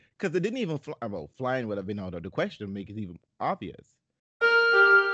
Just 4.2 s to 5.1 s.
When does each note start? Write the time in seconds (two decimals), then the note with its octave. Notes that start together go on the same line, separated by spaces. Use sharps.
4.41 A#4 F6
4.73 G4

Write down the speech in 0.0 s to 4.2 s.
Because it didn't even fly. Uh, well, flying would have been out of the question, make it even obvious.